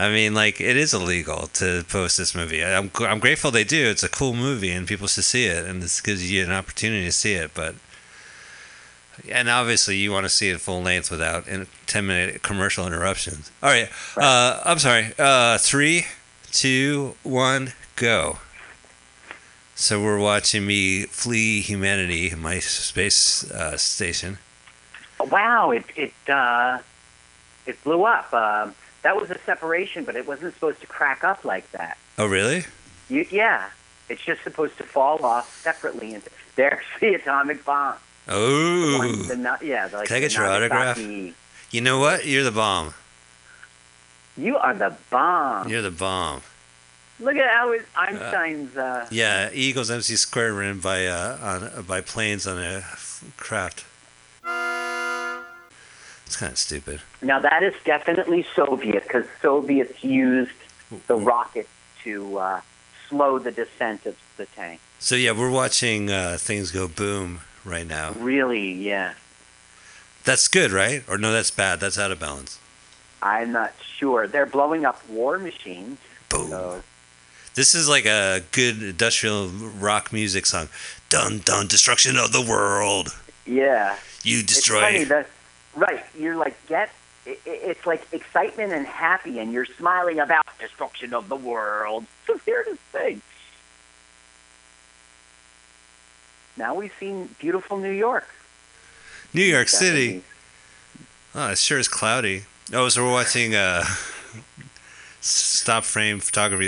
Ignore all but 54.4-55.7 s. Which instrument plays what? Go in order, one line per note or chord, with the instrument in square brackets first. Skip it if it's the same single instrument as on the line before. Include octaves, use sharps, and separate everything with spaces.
[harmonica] B3 F4 F5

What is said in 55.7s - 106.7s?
It's kind of stupid. now that is definitely Soviet because Soviets used the rocket to uh, slow the descent of the tank. So yeah, we're watching uh, things go boom right now. Really, yeah. That's good, right? Or no, that's bad. That's out of balance. I'm not sure. They're blowing up war machines. Boom. So This is like a good industrial rock music song. Dun dun, destruction of the world. yeah, You it's funny destroy. that right. You're like get. i- i- It's like excitement and happy, and you're smiling about destruction of the world. It's the weirdest thing. Now we've seen beautiful New York. New York City. 70s. Oh, it sure is cloudy. Oh, so we're watching uh, stop frame photography.